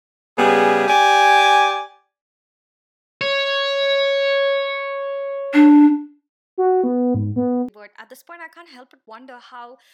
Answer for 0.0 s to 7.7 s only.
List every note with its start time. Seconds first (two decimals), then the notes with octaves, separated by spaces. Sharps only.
0.38 C#3 G3 B3 G#4
0.88 G4 D5 G#5
3.21 C#5
5.54 D4
6.58 F#4
6.84 B3
7.14 G#2
7.36 B3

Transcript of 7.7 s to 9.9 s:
But at this point, I can't help but wonder how